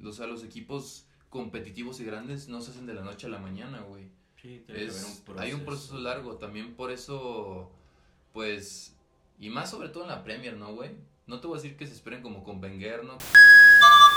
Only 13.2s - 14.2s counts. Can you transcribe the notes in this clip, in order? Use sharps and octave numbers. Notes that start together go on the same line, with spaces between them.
G#6
D6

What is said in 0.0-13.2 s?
O sea, los equipos competitivos y grandes no se hacen de la noche a la mañana, güey. Sí, tiene que Es- haber un hay un proceso largo, también por eso, pues, y más sobre todo en la Premier, ¿no, güey? No te voy a decir que se esperen como con Wenger, ¿no?